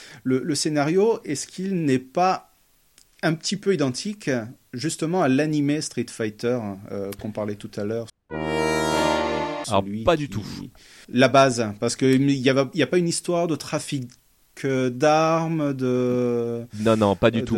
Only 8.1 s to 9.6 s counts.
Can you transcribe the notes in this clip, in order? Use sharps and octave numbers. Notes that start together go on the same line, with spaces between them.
D#2 E4 A#4
D#3 D4 F4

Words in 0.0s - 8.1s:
Le, le scénario, est-ce qu'il n'est pas un petit peu identique justement à l'animé Street Fighter euh, qu'on parlait tout à l'heure.